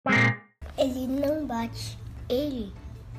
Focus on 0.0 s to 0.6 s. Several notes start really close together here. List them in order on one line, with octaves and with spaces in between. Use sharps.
C4 G#3 A#3 A#2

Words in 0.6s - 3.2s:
ele não bate. Ele